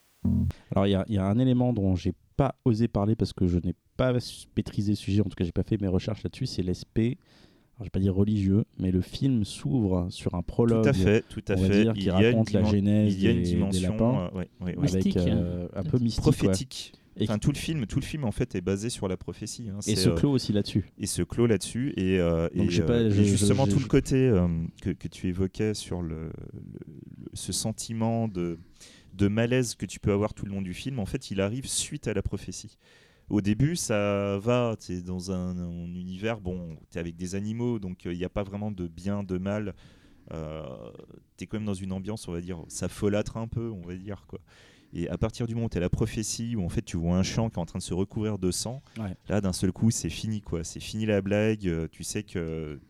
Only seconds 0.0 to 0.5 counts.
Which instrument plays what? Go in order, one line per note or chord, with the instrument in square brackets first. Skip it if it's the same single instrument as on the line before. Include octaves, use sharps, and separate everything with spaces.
[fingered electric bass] F2 C3 G3 A#3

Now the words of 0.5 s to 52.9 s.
Alors il y, a- un élément dont j'ai pas osé parler parce que je n'ai pas maîtrisé le sujet, en tout cas j'ai pas fait mes recherches là-dessus, c'est l'aspect, je vais pas dire religieux, mais le film s'ouvre sur un prologue Tout à fait, tout à fait. dire, il qui y a une raconte la genèse il y a une des- des dimension lapins. euh, ouais, ouais, ouais. Mystique. avec euh, un peu mystique. ouais. prophétique. Et, Enfin, tout le film, tout le film en fait est basé sur la prophétie. hein. et se euh, clôt aussi là-dessus. et se clôt là-dessus. Et, euh, Donc, et, je sais pas, euh, et je- justement, je- tout je- le côté euh, que, que tu évoquais sur le, le- le- ce sentiment de, de malaise que tu peux avoir tout le long du film, en fait, il arrive suite à la prophétie. Au début, ça va, tu es dans un, un univers, bon, tu es avec des animaux, donc il n'y a pas vraiment de bien, de mal. Euh, tu es quand même dans une ambiance, on va dire, ça folâtre un peu, on va dire, quoi. Et à partir du moment où tu as la prophétie, où en fait tu vois un champ qui est en train de se recouvrir de sang, Ouais. là d'un seul coup c'est fini quoi, c'est fini la blague, euh, tu sais que